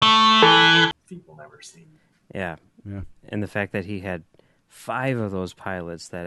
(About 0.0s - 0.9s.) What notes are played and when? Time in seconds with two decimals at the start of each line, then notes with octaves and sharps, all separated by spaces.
0.03 A3
0.42 E3 A4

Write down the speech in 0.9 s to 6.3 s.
people never see. Yeah. Yeah. And the fact that he had five of those pilots that